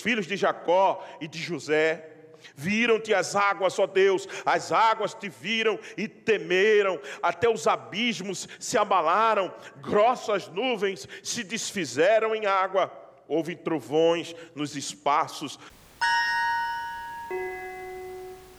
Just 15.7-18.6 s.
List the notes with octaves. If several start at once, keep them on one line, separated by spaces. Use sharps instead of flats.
A#5 F#6 G#6 A#6
F#4